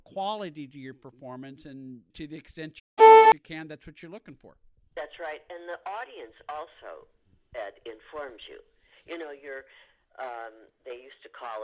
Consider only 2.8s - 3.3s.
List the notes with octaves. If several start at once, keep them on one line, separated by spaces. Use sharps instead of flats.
A4